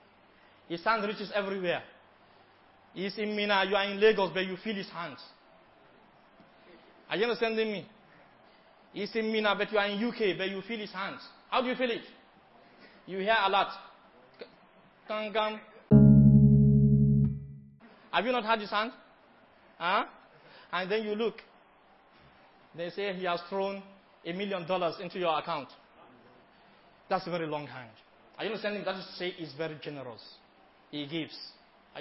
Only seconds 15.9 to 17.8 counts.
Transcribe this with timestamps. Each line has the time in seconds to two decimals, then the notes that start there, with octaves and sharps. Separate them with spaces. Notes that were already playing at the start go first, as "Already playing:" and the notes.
15.91 C2 C#3 G#3 A3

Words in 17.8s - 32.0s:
Have you not had his hand? Huh? And then you look. They say he has thrown a million dollars into your account. That's a very long hand. Are you understanding? That is to say he's very generous. He gives. Are